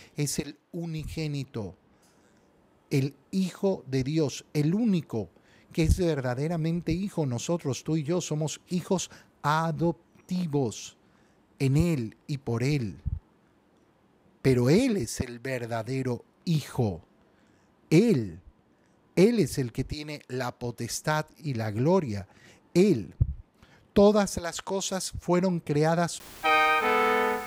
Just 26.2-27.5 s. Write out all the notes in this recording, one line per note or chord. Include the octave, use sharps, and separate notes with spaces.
D#4 A#4 G5 D#6
G#3 B3 A4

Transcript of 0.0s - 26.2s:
Es el unigénito, el Hijo de Dios, el único que es verdaderamente hijo. Nosotros, tú y yo, somos hijos adoptivos en Él y por Él. Pero Él es el verdadero hijo. Él, Él es el que tiene la potestad y la gloria. Él. Todas las cosas fueron creadas